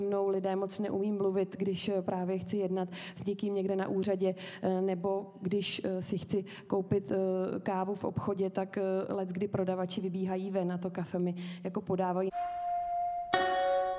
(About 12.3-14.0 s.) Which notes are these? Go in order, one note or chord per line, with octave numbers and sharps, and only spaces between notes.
F5
F#4 C#5